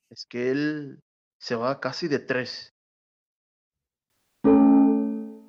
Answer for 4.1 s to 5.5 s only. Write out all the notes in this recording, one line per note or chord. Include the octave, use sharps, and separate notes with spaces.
A3 C#4 A4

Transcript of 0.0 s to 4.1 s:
Es que él se va casi de tres.